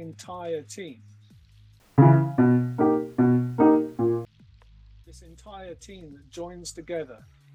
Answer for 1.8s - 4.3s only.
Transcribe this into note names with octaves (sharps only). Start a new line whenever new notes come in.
C#3 E3
B2
A#3 D#4 G4
B2
A#3 D#4 G4
A#2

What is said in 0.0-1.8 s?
entire team.